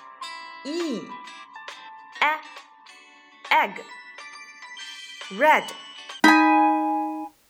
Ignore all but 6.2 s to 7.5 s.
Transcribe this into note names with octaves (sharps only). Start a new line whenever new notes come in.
D#4 G#5 B5